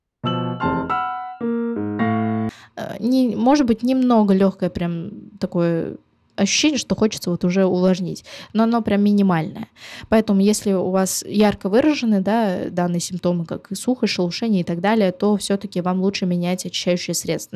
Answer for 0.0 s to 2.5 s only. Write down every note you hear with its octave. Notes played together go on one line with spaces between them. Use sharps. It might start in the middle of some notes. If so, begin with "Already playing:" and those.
B2 F3 E6 F#7
F1 E2 C4 A5 C6 F6
F#5 B5 E6 F6
A#3
G#2
A2 F5 C#6 A#6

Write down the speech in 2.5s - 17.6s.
Э, не, может быть, немного легкое прям такое ощущение, что хочется вот уже увлажнить, но оно прям минимальное. Поэтому, если у вас ярко выражены да, данные симптомы, как и сухость, шелушение и так далее, то все-таки вам лучше менять очищающее средство.